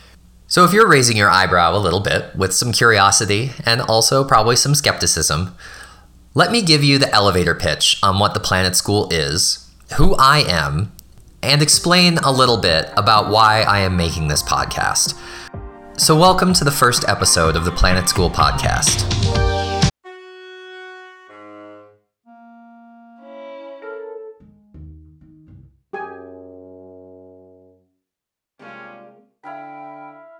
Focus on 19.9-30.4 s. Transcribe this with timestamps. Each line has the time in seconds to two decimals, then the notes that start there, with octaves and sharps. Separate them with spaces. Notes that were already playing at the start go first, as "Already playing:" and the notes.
20.05 F#4
21.29 G#2
22.26 A#3
23.19 C#4 E4
23.82 A4 A#4
24.40 G#3
24.74 D#2
25.21 D#3
25.47 F#1 C2
25.93 F#2 G4 G#4 G#5
28.59 C3 G3 G#3 A#3 C#4 D4 F4
29.43 D3 E4 F5 G5 B5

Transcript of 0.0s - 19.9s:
So if you're raising your eyebrow a little bit with some curiosity and also probably some skepticism, let me give you the elevator pitch on what the Planet School is, who I am, and explain a little bit about why I am making this podcast. So, welcome to the first episode of the Planet School podcast.